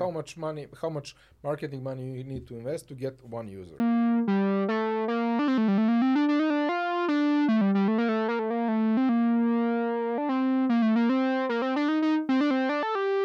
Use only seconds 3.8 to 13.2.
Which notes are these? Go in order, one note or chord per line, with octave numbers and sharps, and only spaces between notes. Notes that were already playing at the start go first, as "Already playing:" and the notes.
Already playing: A#3
G3
A3
A#3
D4
C4
A3
G3
A3
A#3
C4
D4
D4
D#4
D4
F4
D4
A3
G3
G3
A3
A#3
A3
A#3
A3
A#3
A3
C4
A#3
D4
C4
A#3
A3
A#3
C4
A#3
C4
D4
D#4
D#4
C4
D4
C4
D4
A4
G4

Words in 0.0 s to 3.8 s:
How much money? How much marketing money you need to invest to get one user?